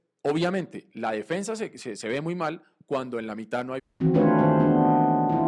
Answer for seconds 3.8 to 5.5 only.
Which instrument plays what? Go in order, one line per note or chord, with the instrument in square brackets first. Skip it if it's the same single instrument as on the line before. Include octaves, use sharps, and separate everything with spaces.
[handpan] D#3 E3 C4 F#4
A3 C#4 D4 F4 B4 C#5
D#3 G#3 C5
B3 D4
E4 F4